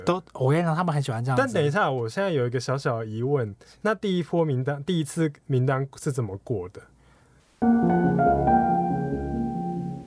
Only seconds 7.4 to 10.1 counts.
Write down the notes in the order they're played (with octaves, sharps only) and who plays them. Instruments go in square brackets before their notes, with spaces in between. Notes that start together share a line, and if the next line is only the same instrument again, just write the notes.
[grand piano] A#3 F#5
F3
F#5
C#3
F5
C#2
A#3 G5
F3
C#3
C#2
A#3
F3
C#3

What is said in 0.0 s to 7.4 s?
都，我跟你讲，他们很喜欢这样。但等一下，我现在有一个小小的疑问，那第一波名单，第一次名单是怎么过的？